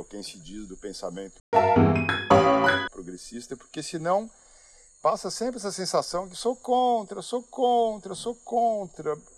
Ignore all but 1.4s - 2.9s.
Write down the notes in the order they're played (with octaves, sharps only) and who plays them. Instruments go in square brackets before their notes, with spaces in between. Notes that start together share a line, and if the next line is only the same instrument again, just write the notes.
[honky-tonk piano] A#4 E5 F5 A5
E2 G2 E3 G#3 B3
D#7
G#6
A1 G4 C#5 F5 B5 D#6
B5 F#6 G#6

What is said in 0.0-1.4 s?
ou quem se diz do pensamento